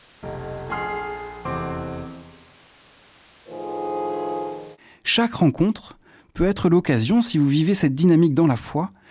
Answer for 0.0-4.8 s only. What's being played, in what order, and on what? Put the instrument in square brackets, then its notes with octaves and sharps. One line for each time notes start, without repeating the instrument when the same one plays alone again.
[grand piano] F1 B1
A#1 G#4 A4 C6 F6 C7
F1 E2 C4 C6 D6
[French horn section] A2 D#3 F3 G#4 B4 C5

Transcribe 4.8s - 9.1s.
chaque rencontre peut être l'occasion, si vous vivez cette dynamique dans la foi,